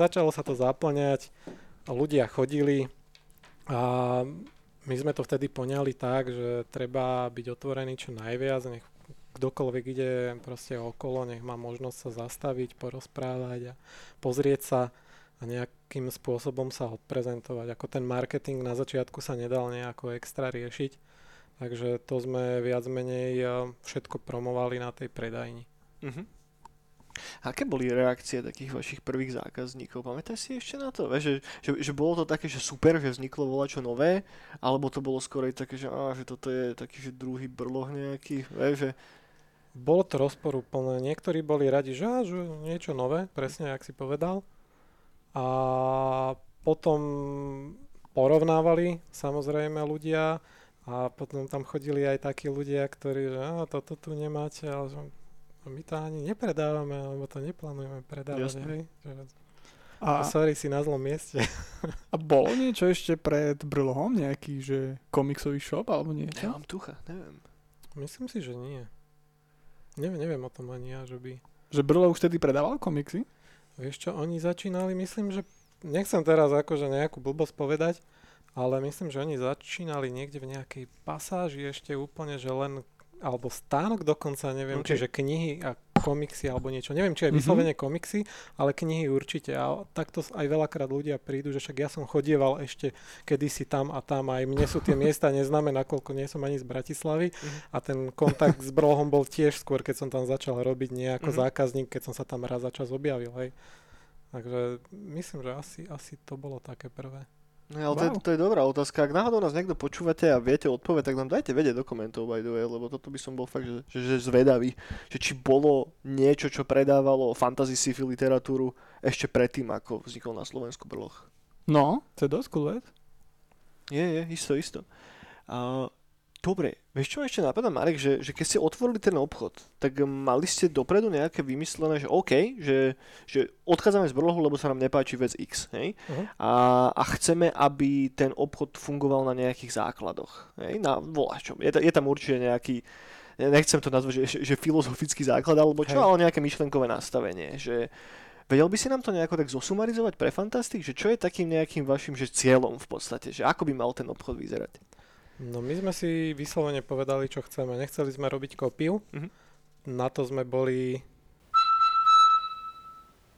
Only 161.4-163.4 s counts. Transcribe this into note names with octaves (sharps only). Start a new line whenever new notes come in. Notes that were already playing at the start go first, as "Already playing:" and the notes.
E6
E6
E6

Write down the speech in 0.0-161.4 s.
Začalo sa to zaplňať, ľudia chodili a my sme to vtedy poňali tak, že treba byť otvorený čo najviac, nech kdokoľvek ide proste okolo, nech má možnosť sa zastaviť, porozprávať a pozrieť sa a nejakým spôsobom sa odprezentovať. Ako ten marketing na začiatku sa nedal nejako extra riešiť, Takže to sme viac menej eh, všetko promovali na tej predajni. Uh-huh. Aké boli reakcie takých vašich prvých zákazníkov? Pamätáš si ešte na to? Že, že, že bolo to také, že super, že vzniklo čo nové? Alebo to bolo skôr také, že, á, že toto je taký že druhý brloh nejaký? Ve, že... Bolo to rozporúplné. Niektorí boli radi, že, á, že niečo nové, presne, jak si povedal. A potom porovnávali samozrejme ľudia a potom tam chodili aj takí ľudia, ktorí, že á, toto tu nemáte, ale že my to ani nepredávame, alebo to neplánujeme predávať, Jasné. hej. Že, A, sorry, si na zlom mieste. a bolo niečo ešte pred Brlohom? Nejaký, že komiksový shop alebo niečo? Nemám tucha, neviem. Myslím si, že nie. Neviem, neviem o tom ani ja, že by... Že Brlo už vtedy predával komiksy? Vieš čo, oni začínali, myslím, že... Nechcem teraz akože nejakú blbosť povedať, ale myslím, že oni začínali niekde v nejakej pasáži ešte úplne, že len alebo stánok dokonca, neviem, Ok. okay. čiže knihy a komiksy alebo niečo. Neviem, či aj Mhm. vyslovene komiksy, ale knihy určite. A takto aj veľakrát ľudia prídu, že však ja som chodieval ešte kedysi tam a tam, aj mne sú tie miesta neznáme, nakoľko nie som ani z Bratislavy Mhm. a ten kontakt s Brohom bol tiež skôr, keď som tam začal robiť nie ako Mhm. zákazník, keď som sa tam raz za čas objavil, hej. Takže myslím, že asi, asi to bolo také prvé. No, ale to, je, Wow. to je dobrá otázka. Ak náhodou nás niekto počúvate a viete odpoveď, tak nám dajte vedieť do komentov, by the way, lebo toto by som bol fakt, že, že, že zvedavý. Že či bolo niečo, čo predávalo fantasy sci-fi literatúru ešte predtým, ako vznikol na Slovensku brloch. No, to je dosť cool vec. Je, je, isto, isto. A, dobre, vieš čo ešte napadá, Marek, že, že keď ste otvorili ten obchod, tak mali ste dopredu nejaké vymyslené, že OK, že, že odchádzame z brlohu, lebo sa nám nepáči vec X, hej? Uh-huh. A, a chceme, aby ten obchod fungoval na nejakých základoch, hej? Na voláčom. Je, je tam určite nejaký, ja nechcem to nazvať, že, že, že filozofický základ, alebo čo, Hej. ale nejaké myšlenkové nastavenie, že Vedel by si nám to nejako tak zosumarizovať pre Fantastik, že čo je takým nejakým vašim že cieľom v podstate, že ako by mal ten obchod vyzerať? No my sme si vyslovene povedali, čo chceme. Nechceli sme robiť kopiu. Mhm. Na to sme boli